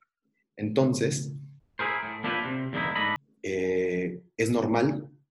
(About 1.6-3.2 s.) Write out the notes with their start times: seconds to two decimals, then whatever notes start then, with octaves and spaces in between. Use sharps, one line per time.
1.79 E4 G#4 A#4 C5
2.03 A2
2.24 A#3 D4 E4 F4 G4 B4
2.45 C3
2.73 E2 G2 D3 A#3 D#4 E4
2.95 G#2 A3 D4 A4 D#5 B5